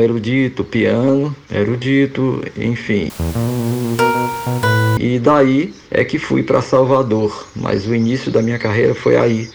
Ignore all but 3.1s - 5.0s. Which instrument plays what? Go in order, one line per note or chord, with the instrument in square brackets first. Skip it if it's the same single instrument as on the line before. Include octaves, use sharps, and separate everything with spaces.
[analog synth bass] E2
A#2
B2
A#2
B2
A#2
[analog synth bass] B2 [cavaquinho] A#4
[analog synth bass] B2
B2
[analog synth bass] A2 [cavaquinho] B4